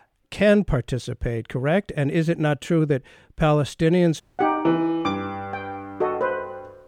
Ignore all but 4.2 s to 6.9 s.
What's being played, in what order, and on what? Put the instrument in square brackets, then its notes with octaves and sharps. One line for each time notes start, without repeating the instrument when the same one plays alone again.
[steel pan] D#4 G4 F#5
[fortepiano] E3
[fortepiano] G2 [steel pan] D6
[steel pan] G5
F#4 A4 D#5
B4 C5